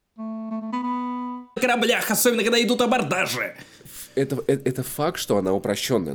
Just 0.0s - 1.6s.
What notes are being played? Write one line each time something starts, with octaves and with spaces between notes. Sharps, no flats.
A3
A3
A3
B3
B3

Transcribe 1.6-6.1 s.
кораблях, особенно когда идут абордажи. Это, э- это факт, что она упрощенная.